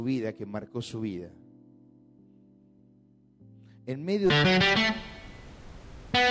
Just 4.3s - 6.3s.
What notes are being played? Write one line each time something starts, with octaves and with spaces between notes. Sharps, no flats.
D3
F#3
G3
A3
B3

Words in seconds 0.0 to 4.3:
vida que marcó su vida en medio